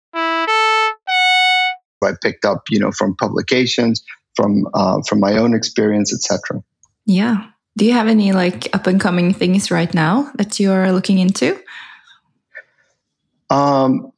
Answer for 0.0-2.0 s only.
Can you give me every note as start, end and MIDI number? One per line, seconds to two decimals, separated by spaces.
0.15 0.44 64
0.47 0.88 69
1.09 1.71 78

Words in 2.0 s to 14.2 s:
I picked up, you know, from publications, from uh, from my own experience, etc. Yeah. Do you have any like up and coming things right now that you are looking into? Um,